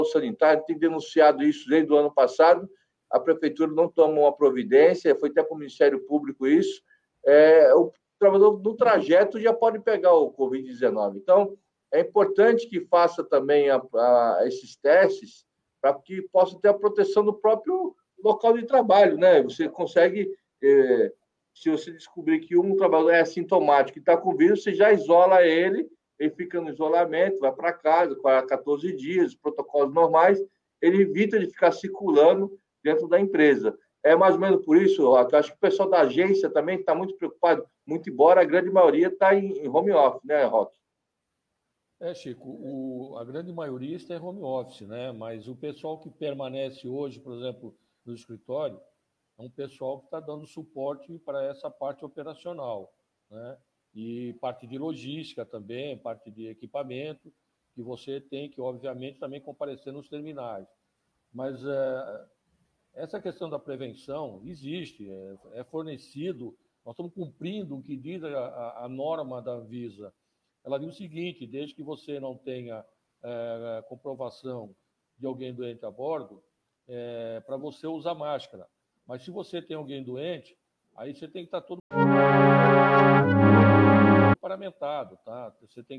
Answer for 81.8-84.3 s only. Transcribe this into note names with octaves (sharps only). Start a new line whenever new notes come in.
C#3 G3 C#4 A#4
G#4
B4
C#5
G#2 G3 C#4 B4
A#4
G#4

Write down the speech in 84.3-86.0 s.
paramentado, tá? Você tem